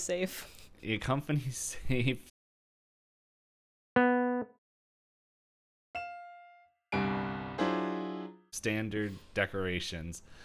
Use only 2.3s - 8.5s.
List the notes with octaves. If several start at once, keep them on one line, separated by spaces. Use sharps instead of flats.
B3
F5 E7
G1 C2 G2 G3 G#5 D7
F#3 D4 E4 F4 G#4 C5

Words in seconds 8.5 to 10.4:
standard decorations